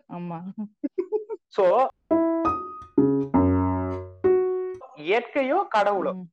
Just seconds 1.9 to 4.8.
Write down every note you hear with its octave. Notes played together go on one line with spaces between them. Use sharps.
E4
D#6
C#3
F#2
F#4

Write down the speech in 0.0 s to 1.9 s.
ஆமா. சோ